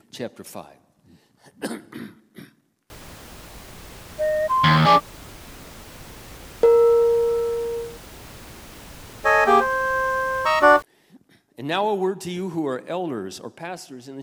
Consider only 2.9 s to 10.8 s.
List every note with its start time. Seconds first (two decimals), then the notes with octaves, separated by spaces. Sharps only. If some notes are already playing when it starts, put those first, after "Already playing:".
4.19 D#5
4.49 C6
4.64 D#2
4.86 D4 G#4 D6
6.63 A#4
9.25 A4 C#5 D#5 G#5
9.47 A#3 G4 G#4 G5
9.60 C5
10.45 D#5 A#5 C#6 E6
10.62 D4 F#4 D5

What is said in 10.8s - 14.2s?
now a word to you who are elders or pastors in the